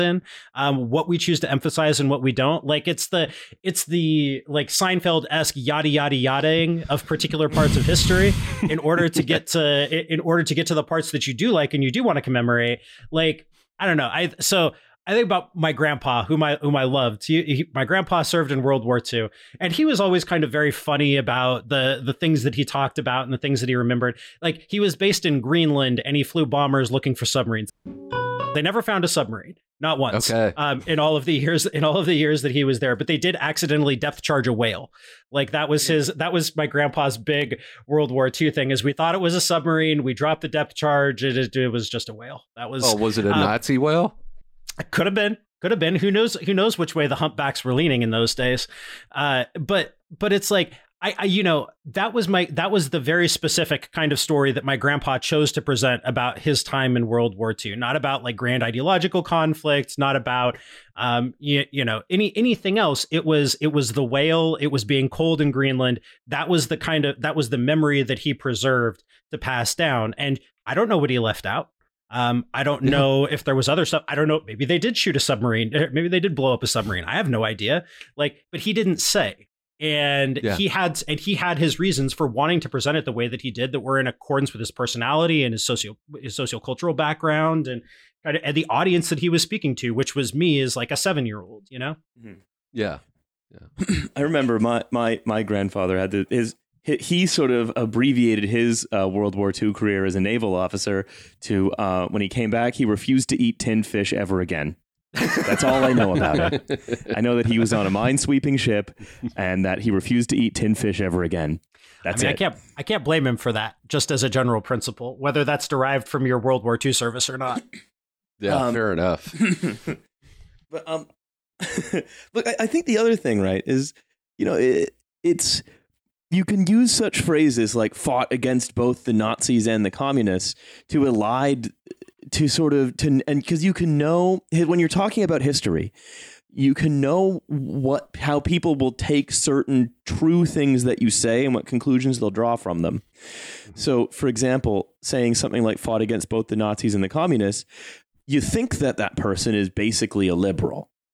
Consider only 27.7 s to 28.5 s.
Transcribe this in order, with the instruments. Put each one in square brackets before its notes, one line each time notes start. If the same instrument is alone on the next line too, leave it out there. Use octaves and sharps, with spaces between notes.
[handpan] G3 C#4 G4
[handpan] B2 [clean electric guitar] B4
[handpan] G3 [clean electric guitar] C#5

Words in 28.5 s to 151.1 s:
They never found a submarine, not once, okay. um, in all of the years in all of the years that he was there. But they did accidentally depth charge a whale. Like that was his that was my grandpa's big World War II thing. Is we thought it was a submarine, we dropped the depth charge, it, it, was just a whale. That was oh, was it a um, Nazi whale? It Could have been. Could have been. Who knows? Who knows which way the humpbacks were leaning in those days? Uh, but but it's like I, I, you know, that was my that was the very specific kind of story that my grandpa chose to present about his time in World War II. Not about like grand ideological conflicts, not about um, you, you know, any anything else. It was it was the whale. It was being cold in Greenland. That was the kind of that was the memory that he preserved to pass down. And I don't know what he left out. Um, I don't know if there was other stuff. I don't know. Maybe they did shoot a submarine. Maybe they did blow up a submarine. I have no idea. Like, but he didn't say and yeah. he had and he had his reasons for wanting to present it the way that he did that were in accordance with his personality and his socio his sociocultural background and and the audience that he was speaking to which was me as like a 7 year old you know mm-hmm. yeah yeah i remember my my my grandfather had the, his he sort of abbreviated his uh, World War II career as a naval officer to uh, when he came back, he refused to eat tinned fish ever again. That's all I know about it. I know that he was on a mine-sweeping ship, and that he refused to eat tin fish ever again. That's I mean, it. I can't. I can't blame him for that. Just as a general principle, whether that's derived from your World War II service or not. Yeah, um, fair enough. but um, look, I, I, think the other thing, right, is you know, it, it's you can use such phrases like "fought against both the Nazis and the communists" to elide to sort of to and because you can know when you're talking about history you can know what how people will take certain true things that you say and what conclusions they'll draw from them mm-hmm. so for example saying something like fought against both the nazis and the communists you think that that person is basically a liberal